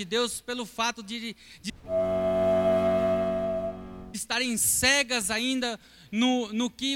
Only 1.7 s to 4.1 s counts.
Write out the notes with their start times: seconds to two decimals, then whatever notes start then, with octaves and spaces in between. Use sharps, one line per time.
1.87 F#2 A#3 E5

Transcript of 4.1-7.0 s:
estarem cegas ainda no, no, que